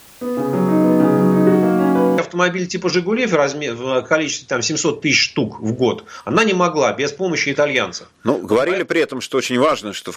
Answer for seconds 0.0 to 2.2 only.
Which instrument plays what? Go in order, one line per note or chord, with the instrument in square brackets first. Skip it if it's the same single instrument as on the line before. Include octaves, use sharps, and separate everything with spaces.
[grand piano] B3
C#3
F#3
D#4
B3
C#3
F#3
D#4
F#4
A#3
C#4
B4